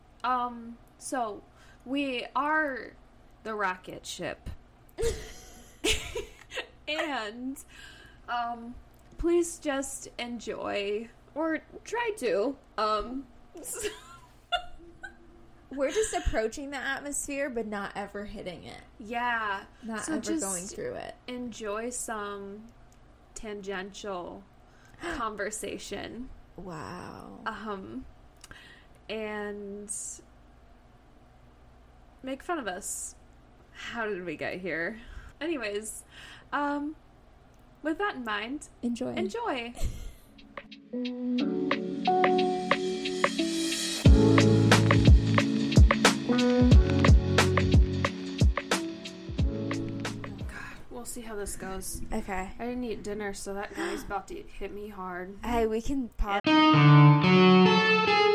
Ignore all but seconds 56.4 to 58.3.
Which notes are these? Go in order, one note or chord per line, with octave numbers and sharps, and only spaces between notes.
D#4
D3
F#3
A4
G#4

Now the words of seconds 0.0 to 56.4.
um, so, we are the rocket ship. and, um, please just enjoy, or try to, um, We're just approaching the atmosphere, but not ever hitting it. yeah, Not So ever going through it. enjoy some tangential conversation. Wow. Um, and make fun of us. How did we get here? Anyways, um, with that in mind, Enjoy. enjoy. God, we'll see how this goes. Okay. I didn't eat dinner, so that guy's about to hit me hard. Hey, we can pause.